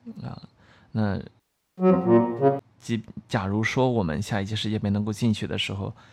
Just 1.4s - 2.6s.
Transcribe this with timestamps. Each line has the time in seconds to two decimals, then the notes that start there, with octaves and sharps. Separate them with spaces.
1.80 F#3
1.89 F2 F3
2.04 A#2
2.39 C#3